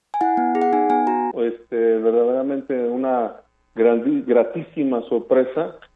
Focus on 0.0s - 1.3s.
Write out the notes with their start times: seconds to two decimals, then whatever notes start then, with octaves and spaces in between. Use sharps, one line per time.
0.14 G#5
0.21 E4 F#5
0.37 B3
0.55 G#4
0.62 F#5
0.73 D#4 G#5
0.90 B3 G#5
1.07 F#4 A#5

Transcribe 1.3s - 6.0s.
este, verdaderamente una gratísima sorpresa